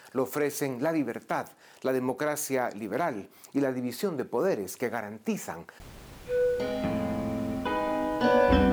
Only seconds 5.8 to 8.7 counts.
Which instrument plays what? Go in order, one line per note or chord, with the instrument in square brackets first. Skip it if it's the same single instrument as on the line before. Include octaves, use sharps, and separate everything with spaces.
[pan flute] B4
[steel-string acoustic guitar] G#3 [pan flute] C4
[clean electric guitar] F2 A2
D#4 G#4 B4
[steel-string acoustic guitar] B3 D4 [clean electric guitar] B4 [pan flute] C#5
[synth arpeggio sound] A#1 E2 C4 [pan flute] G3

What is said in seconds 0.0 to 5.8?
lo ofrecen la libertad, la democracia liberal y la división de poderes que garantizan